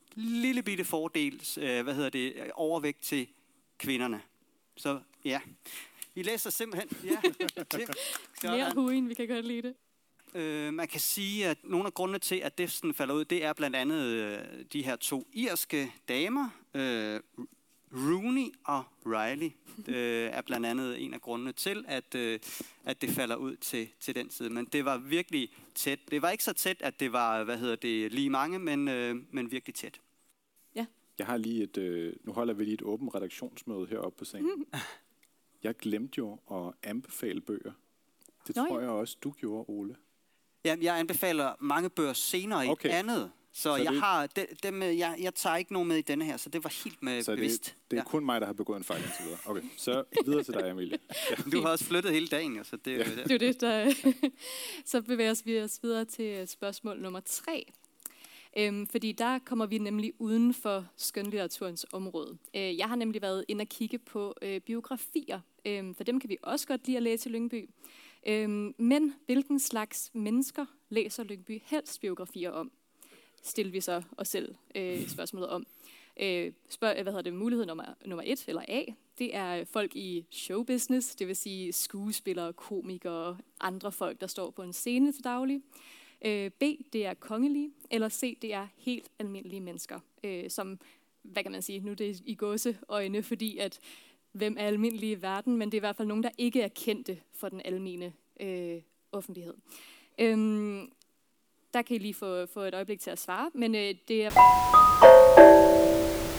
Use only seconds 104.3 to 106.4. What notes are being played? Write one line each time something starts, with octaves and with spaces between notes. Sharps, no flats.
F#5 B5
D#6
C5 C#5 E5 A5 A#5 C#6
E4 G4 C#5 D5 E5 A5